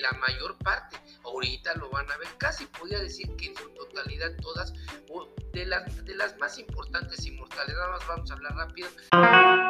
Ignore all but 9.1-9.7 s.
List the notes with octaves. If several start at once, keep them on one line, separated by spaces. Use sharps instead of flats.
F3
A#3
F#4